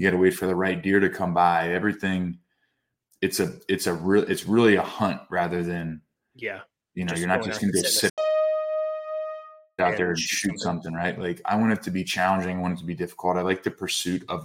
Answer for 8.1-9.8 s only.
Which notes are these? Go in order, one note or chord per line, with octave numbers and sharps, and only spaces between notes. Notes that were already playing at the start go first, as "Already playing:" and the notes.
D#5